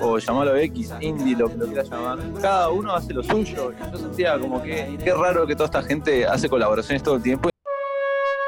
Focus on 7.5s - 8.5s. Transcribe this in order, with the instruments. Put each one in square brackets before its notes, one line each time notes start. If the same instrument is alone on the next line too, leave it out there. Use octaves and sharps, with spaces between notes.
[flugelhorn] C#5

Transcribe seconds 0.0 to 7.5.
o llamarlo X, indie, lo que lo quieras llamar, cada uno hace lo suyo, y yo sentía como que qué raro que toda esta gente hace colaboraciones todo el tiempo